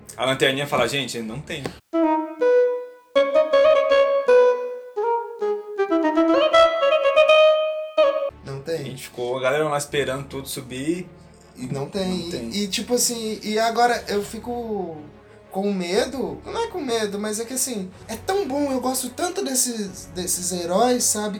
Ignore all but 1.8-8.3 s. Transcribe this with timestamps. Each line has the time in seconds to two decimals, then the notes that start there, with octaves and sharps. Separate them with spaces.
1.94 E4
2.03 D#4
2.41 B4
3.16 C#5
3.35 D#5
3.53 C#5
3.65 D#5
3.75 C#5
3.91 C#5
4.28 B4
4.97 G#4
5.03 A#4
5.41 G#4
5.78 G4
5.91 E4
6.04 D#4
6.16 E4
6.29 E4
6.35 C#5
6.41 D#5
6.54 E5
6.82 C#5
6.91 D#5
7.04 C#5
7.16 D#5
7.29 D#5
7.98 D#5
8.03 C#5